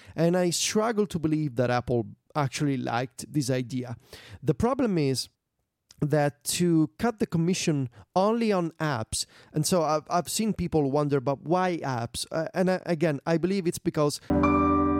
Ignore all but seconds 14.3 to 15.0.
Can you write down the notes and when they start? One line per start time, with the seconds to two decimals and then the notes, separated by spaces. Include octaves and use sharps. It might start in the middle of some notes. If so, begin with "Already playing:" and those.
Already playing: E2 D3 G3
14.43 D6